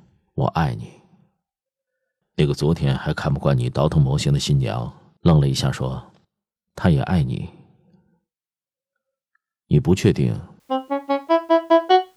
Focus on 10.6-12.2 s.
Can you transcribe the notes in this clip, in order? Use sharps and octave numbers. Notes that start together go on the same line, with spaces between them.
C4
C#4
C#4
E4
E4
E4
F#4